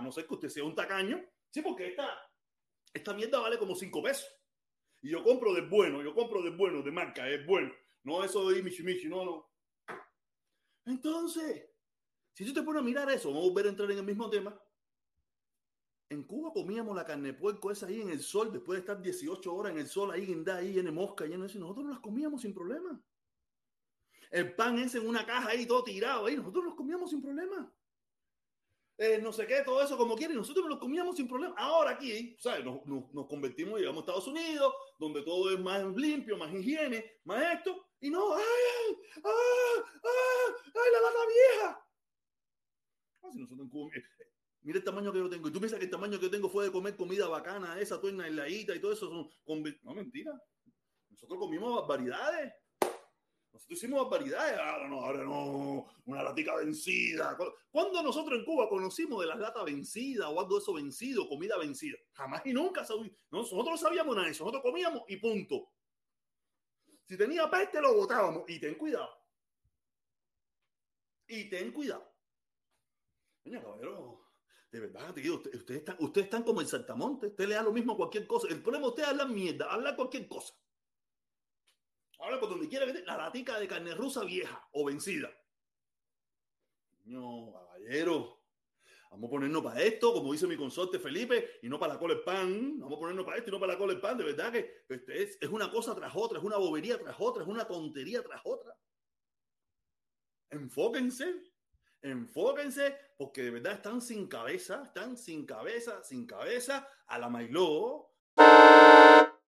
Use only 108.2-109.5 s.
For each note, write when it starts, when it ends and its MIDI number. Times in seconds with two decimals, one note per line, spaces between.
108.39 109.19 62
108.39 109.19 63
108.39 109.19 69
108.39 109.19 70
108.39 109.19 72
108.39 109.19 78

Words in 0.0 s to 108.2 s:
no ser que usted sea un tacaño. Sí, porque esta, esta mierda vale como 5 pesos. Y yo compro de bueno, yo compro de bueno, de marca, es bueno. No eso de Michi no, no. Entonces, Si tú te pones a mirar eso, vamos a volver a entrar en el mismo tema. En Cuba comíamos la carne de puerco esa ahí en el sol, después de estar 18 horas en el sol, ahí en ahí de mosca, lleno de eso, y nosotros las comíamos sin problema. El pan ese en una caja ahí todo tirado, ahí nosotros los comíamos sin problema. Eh, no sé qué, todo eso como quieren, nosotros nos lo comíamos sin problema. Ahora aquí, ¿sabes? Nos, nos, convertimos, llegamos a Estados Unidos, donde todo es más limpio, más higiene, más esto, y no, ¡ay, ay, ay, ay, la lata vieja! Ah, si nosotros en Cuba, eh, mira el tamaño que yo tengo. Y tú piensas que el tamaño que yo tengo fue de comer comida bacana, esa, tuerna heladita y todo eso. Son, no, mentira. Nosotros comimos barbaridades. Nosotros hicimos barbaridades. Ahora no, ahora no. Una latica vencida. ¿Cuándo nosotros en Cuba conocimos de las latas vencidas o algo de eso vencido, comida vencida? Jamás y nunca. Nosotros no sabíamos nada de eso. Nosotros comíamos y punto. Si tenía peste, lo botábamos. Y ten cuidado. Y ten cuidado. Coño, caballero, de verdad, tío, ustedes usted están, usted están como el Saltamonte. Usted le da lo mismo a cualquier cosa. El problema usted es hablar mierda, hablar cualquier cosa. Habla por donde quiera que la latica de carne rusa vieja o vencida. No, caballero. Vamos a ponernos para esto, como dice mi consorte Felipe, y no para la cola el pan. Vamos a ponernos para esto y no para la cola el pan. De verdad que este es, es una cosa tras otra, es una bobería tras otra, es una tontería tras otra. Enfóquense enfóquense porque de verdad están sin cabeza, están sin cabeza, sin cabeza a la Mailó.